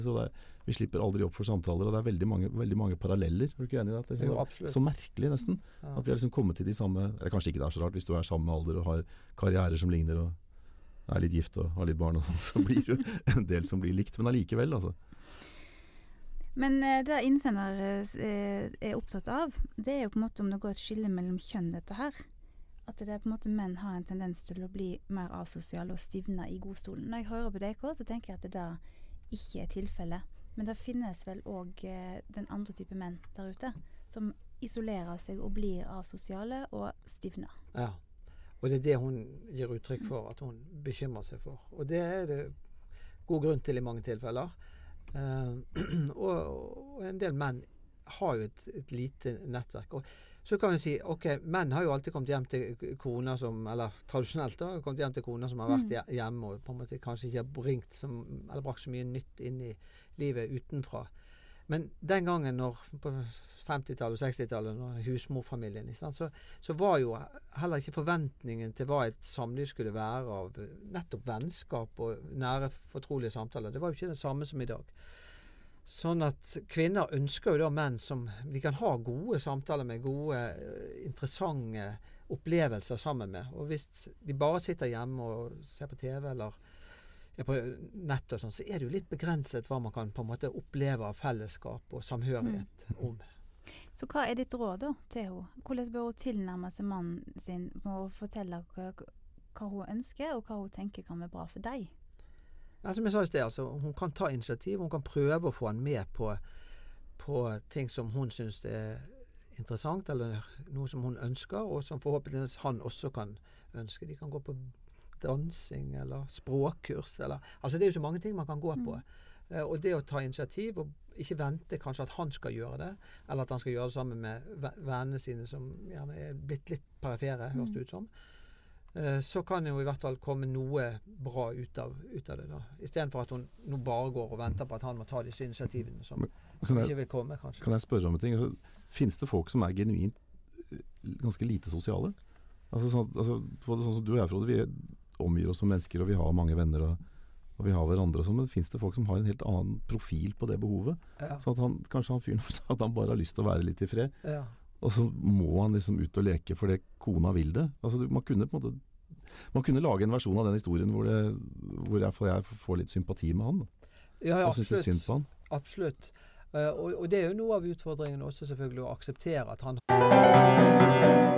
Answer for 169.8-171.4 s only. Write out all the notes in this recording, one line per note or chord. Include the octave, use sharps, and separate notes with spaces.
B2 G4
B4
G3 C4 G5
F#5
C3
F#3 B3 D4
C3
F#3 B3 D4